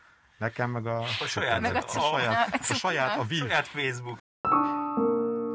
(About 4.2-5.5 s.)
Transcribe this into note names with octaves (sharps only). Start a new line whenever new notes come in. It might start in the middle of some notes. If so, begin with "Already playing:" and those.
E6
D4 C#6 D#6
A#3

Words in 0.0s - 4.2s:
Nekem meg a, a saját, meg a, a, saját, a, a, saját, a, a saját Facebook.